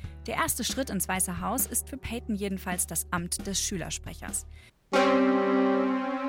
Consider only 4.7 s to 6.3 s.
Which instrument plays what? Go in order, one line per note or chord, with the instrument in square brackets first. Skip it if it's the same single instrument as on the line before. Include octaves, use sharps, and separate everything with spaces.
[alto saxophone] G3 [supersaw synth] C4 C#4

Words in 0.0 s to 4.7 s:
Der erste Schritt ins Weiße Haus ist für Peyton jedenfalls das Amt des Schülersprechers.